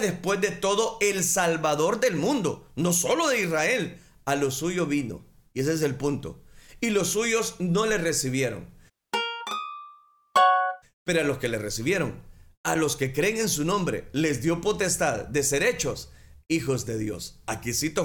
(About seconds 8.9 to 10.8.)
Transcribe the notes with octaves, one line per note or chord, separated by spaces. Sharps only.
A#4
D6 D#6
C#5 F#5 C#6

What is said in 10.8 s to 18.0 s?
Pero a los que le recibieron, a los que creen en su nombre les dio potestad de ser hechos hijos de Dios. Aquí cito